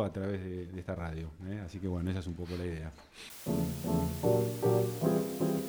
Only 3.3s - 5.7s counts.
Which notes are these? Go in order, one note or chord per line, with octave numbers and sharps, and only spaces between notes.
E2 C#3 F3 A3
E2 C#3 F3 A3
A#2 F#3 A#3 D4 G4
A#2 F#3 A#3 D4 G4
E3 G3 C4 F4 G#4
E3 G3 C4 F4 G#4